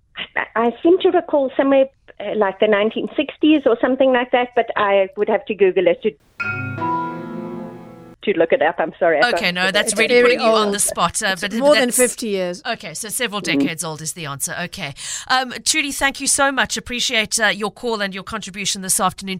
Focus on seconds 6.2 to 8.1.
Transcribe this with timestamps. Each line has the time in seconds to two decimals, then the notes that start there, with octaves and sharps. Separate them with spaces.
6.40 G#1 C3 F#4 F6 G6 C#7 D#7 E7
6.78 B2 E3 F3 A3 E4 F#4 E5 B5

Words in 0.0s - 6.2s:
I, I seem to recall somewhere like the 1960s or something like that, but I would have to Google it to,